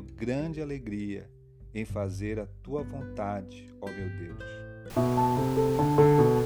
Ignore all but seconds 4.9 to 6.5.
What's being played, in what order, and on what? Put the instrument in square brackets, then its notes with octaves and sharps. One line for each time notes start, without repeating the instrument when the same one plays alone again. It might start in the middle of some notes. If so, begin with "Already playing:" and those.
[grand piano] B2 [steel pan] E5
[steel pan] A5
[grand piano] C3 [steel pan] A4
[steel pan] A4
[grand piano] D3 [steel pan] A5
[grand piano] D3 [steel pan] A4
[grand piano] B2 [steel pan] A4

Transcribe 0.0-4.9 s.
grande alegria em fazer a tua vontade, ó meu Deus.